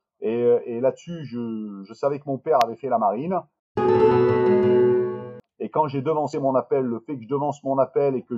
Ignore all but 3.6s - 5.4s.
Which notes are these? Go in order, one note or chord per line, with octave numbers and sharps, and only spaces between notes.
B2 G#4
A4
B2
A4
B3
B2
G#3
B2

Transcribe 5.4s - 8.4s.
Et quand j'ai devancé mon appel, le fait que je devance mon appel et que